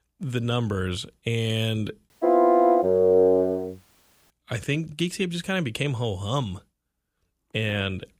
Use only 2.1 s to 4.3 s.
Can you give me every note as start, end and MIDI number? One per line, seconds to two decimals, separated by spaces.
2.22 2.79 59
2.22 2.79 60
2.22 2.79 64
2.22 2.79 65
2.82 3.73 42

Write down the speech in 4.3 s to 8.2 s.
I think Geekscape just kind of became ho hum, and